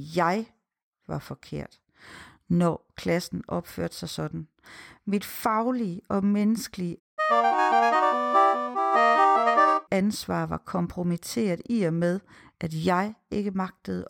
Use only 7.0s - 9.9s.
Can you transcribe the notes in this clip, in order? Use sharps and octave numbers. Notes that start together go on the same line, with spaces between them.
D#5
A#3 D5
G5
D#4 F#4
G#5
A#3 G5
G#5
D#4 F#4 D#5
D5
B3
E4 G4
B3
E4 G4
A#3 D#5
D#4 G4
A#3 E5
D#5
D#4 G4 D5
C#5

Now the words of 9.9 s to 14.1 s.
ansvar var kompromitteret i og med, at jeg ikke magtede